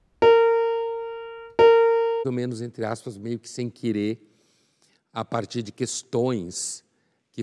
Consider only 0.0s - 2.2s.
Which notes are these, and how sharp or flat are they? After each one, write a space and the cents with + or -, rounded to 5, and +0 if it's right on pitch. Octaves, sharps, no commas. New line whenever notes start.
A#4 -25
A#4 -25